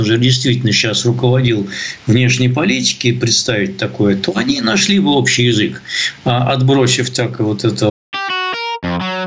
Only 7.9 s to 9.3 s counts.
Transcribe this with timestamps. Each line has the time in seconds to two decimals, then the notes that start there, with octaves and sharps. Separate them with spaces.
8.15 G4
8.30 F#4
8.54 A#4
8.84 F2
9.01 F#3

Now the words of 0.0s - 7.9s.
действительно сейчас руководил внешней политикой, представить такое, то они нашли бы общий язык, а, отбросив так вот это.